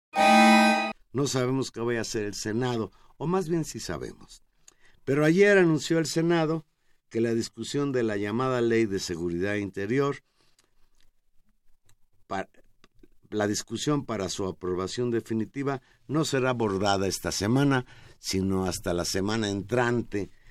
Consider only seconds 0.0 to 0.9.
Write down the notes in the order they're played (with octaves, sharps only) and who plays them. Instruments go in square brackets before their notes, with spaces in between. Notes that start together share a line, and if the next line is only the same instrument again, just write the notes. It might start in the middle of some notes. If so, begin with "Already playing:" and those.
[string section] A3 E4 B6 [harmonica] D#4 [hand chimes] G5 G#5 [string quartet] D#6